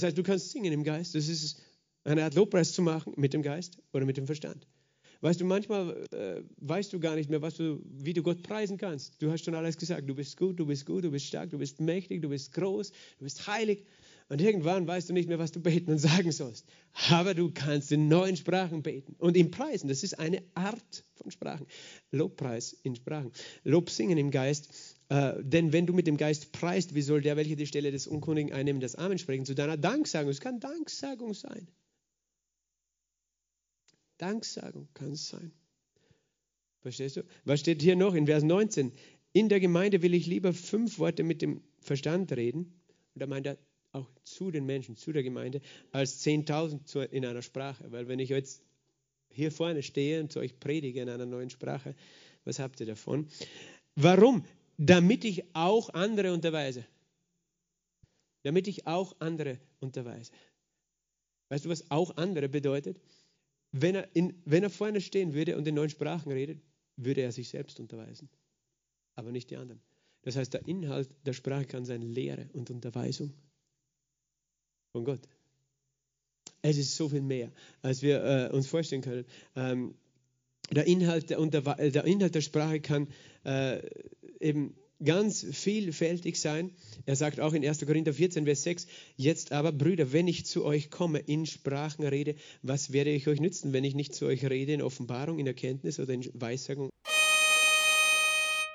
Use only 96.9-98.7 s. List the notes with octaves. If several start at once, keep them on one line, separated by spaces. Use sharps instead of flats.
D#5 D#6